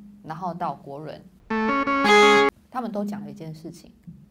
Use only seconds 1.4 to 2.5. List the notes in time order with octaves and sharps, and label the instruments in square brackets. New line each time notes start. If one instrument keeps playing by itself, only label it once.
[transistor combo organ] A3
C#4
C#4
[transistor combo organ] G#3 [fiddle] G#4
[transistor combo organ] C#4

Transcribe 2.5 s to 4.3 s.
他们都讲了一件事情。